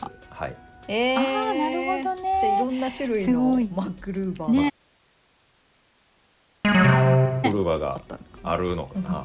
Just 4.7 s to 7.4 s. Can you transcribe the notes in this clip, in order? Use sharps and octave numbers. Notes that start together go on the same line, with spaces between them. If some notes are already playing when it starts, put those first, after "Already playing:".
G#3
F#3
C3